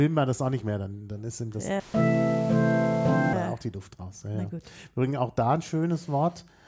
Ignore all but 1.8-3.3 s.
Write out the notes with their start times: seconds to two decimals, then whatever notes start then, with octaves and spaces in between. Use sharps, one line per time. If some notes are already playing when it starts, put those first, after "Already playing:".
1.94 C3 E3 A3 E5
2.50 C3 E3 A3 C5
3.05 D3 F3 C4 C5